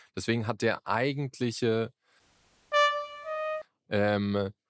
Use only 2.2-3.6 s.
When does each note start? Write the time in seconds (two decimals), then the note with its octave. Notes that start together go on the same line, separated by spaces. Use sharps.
2.73 D5
3.25 D#5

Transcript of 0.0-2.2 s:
Deswegen hat der eigentliche